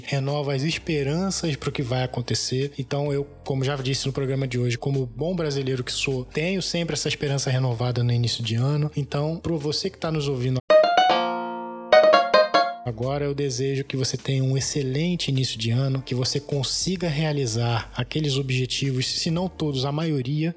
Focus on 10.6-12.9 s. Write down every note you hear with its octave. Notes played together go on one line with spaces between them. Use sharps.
D#5
F5
F#5
F3 A#3
D#5 F#5
D#5
C#5 F5
C5 D#5
C#5 F5